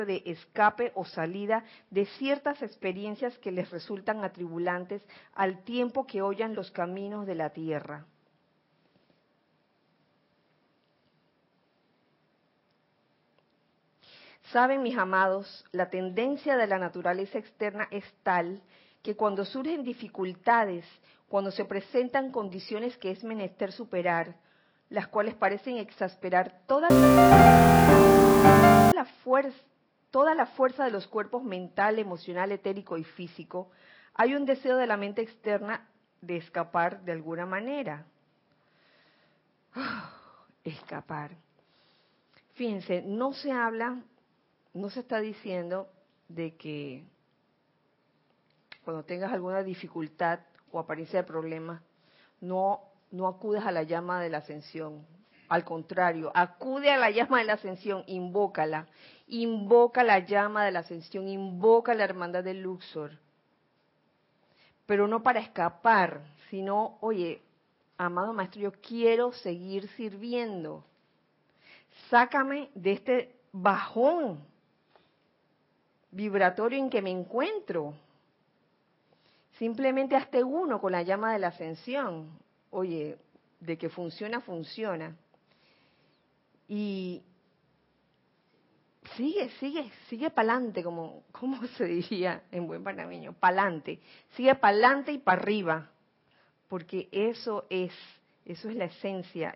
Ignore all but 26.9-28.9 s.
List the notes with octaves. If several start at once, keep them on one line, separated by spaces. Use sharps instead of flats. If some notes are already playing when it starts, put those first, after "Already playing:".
Already playing: C2 C3 G3 C4 D5
D5
F5
E1 E2 E3 G5
F5
G5
A#1 A#2 G3 D4
G2 D3 A3 D4 G5
F5